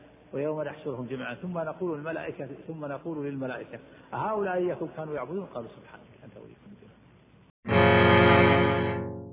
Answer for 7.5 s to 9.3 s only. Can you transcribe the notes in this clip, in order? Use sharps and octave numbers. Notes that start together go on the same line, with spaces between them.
F#2 A#2 C#3 F3